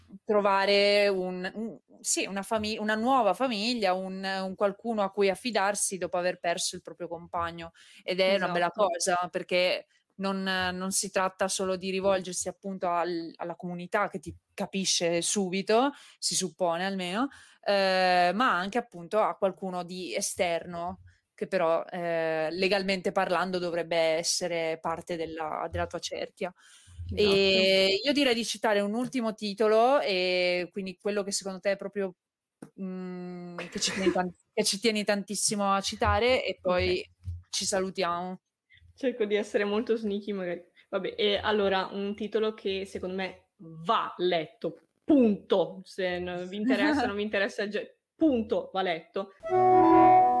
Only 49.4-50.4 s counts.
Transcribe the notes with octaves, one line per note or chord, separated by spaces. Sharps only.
E5
B2 F#4 F#5
E4
A5
B2 F#4 F#5
B3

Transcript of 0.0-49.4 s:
trovare un, un, sì, una, famig- una, nuova famiglia, un, un, qualcuno a cui affidarsi dopo aver perso il proprio compagno ed è esatto. una bella esatto. cosa perché non, non, si tratta solo di rivolgersi appunto al, alla comunità che ti capisce subito, si suppone almeno, eh, ma anche appunto a qualcuno di esterno che però eh, legalmente parlando dovrebbe essere parte della, della tua cerchia. Esatto. E io direi di citare un ultimo titolo, e quindi quello che secondo te è proprio mh, mm, che, ci tieni, che, ci tieni tantissimo a citare, e poi okay. ci salutiamo. Cerco di essere molto sneaky, magari. Vabbè, e allora un titolo che secondo me va letto, punto. Se non vi interessa, non vi interessa, punto, va letto.